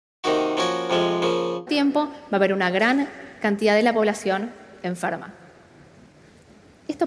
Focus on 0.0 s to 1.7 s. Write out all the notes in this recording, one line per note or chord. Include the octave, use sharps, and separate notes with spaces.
C3 D#3 A#3 D#4 F#4
F3 A#3 C#4 F#4 A#4
F2 C3 F3 G#3
C#3 F3 A#3